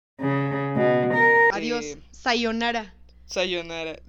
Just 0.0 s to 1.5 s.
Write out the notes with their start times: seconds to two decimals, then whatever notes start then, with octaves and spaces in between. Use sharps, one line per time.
0.21 C#3
0.76 B2
1.14 A#4